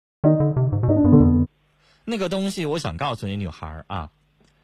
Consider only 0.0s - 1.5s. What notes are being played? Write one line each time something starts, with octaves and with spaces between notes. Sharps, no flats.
D#3 D#4
D3
C3
G#2
B2
G#2 D#4
D4
G2 B3
D3
F2 B3